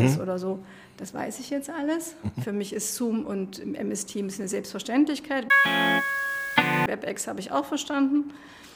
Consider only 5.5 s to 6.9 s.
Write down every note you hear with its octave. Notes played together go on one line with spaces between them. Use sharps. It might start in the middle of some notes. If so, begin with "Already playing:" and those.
Already playing: C#5
F3 A3 C#4
D3 F3 B3 D4